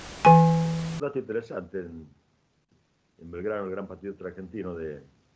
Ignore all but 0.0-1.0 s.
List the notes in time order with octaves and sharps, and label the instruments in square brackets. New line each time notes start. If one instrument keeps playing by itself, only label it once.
[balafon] E3 G#5